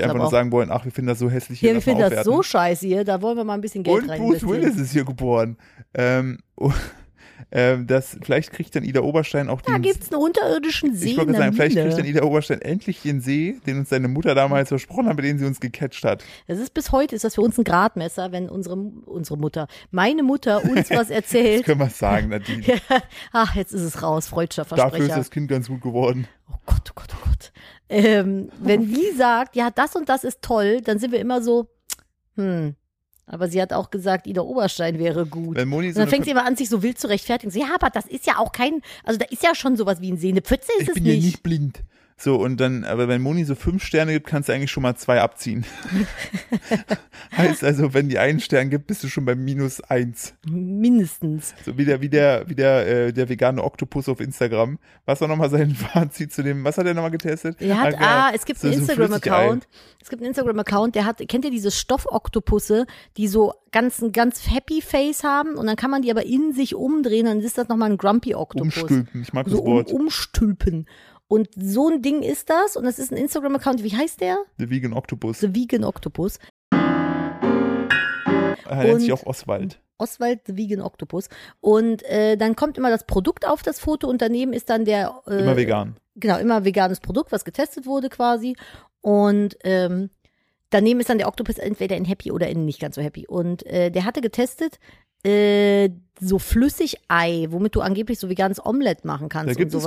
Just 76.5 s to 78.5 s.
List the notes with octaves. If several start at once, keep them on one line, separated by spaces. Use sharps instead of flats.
F2 D3 E3 F3
F#2 C3 A#3 C4
F6 F#6 G#6 A#6 D#7 F7
F#2 E3 G3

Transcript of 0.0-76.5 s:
einfach nur auch. sagen wollen, ach, wir finden das so hässlich hier. Ja, wir finden das so scheiße hier, da wollen wir mal ein bisschen Geld Und rein Bruce investieren. Willis ist hier geboren. Ähm, oh, ähm, das, vielleicht kriegt dann Ida Oberstein auch Da den. gibt's einen unterirdischen See ich wollte sagen, vielleicht kriegt dann Ida Oberstein endlich den See, den uns seine Mutter damals versprochen hat, mit dem sie uns gecatcht hat. Das ist bis heute ist das für uns ein Gradmesser, wenn unsere unsere Mutter, meine Mutter uns was Das erzählt. können wir sagen, Nadine. Ach, jetzt ist es raus, freudscher Dafür ist Versprecher. das Kind ganz gut geworden. Oh Gott, oh Gott, oh Gott. Ähm, wenn die sagt, ja, das und das ist toll, dann sind wir immer so, hm. Aber sie hat auch gesagt, Ida Oberstein wäre gut. Wenn Moni Und so dann eine fängt sie immer an, sich so wild zu rechtfertigen. So, ja, aber das ist ja auch kein, also da ist ja schon sowas wie ein See. Eine Pfütze ist ich es bin ja nicht. nicht blind. So, und dann, aber wenn Moni so fünf Sterne gibt, kannst du eigentlich schon mal zwei abziehen. heißt also, wenn die einen Stern gibt, bist du schon bei minus eins. Mindestens. So wie der, wie der, wie der, äh, der vegane Oktopus auf Instagram. Was war nochmal sein Fazit zu dem, was hat er nochmal getestet? Er hat, ah, er- es gibt so- einen Instagram-Account. Es gibt einen Instagram-Account, der hat, kennt ihr diese Stoffoktopusse, die so ganz, ein ganz happy Face haben und dann kann man die aber in sich umdrehen, dann ist das nochmal ein Grumpy Oktopus. Umstülpen, ich mag So das um, Wort. umstülpen. Und so ein Ding ist das und das ist ein Instagram-Account, wie heißt der? The Vegan Octopus. The Vegan Octopus.